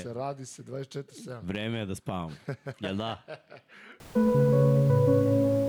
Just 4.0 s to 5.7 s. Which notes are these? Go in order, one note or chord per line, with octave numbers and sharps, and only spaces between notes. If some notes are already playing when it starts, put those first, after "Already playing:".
A3 B4
B4
C#3
B4
C#3 C#5
C#3
A2 B4
C#4 C#5
A2 C#5
C#4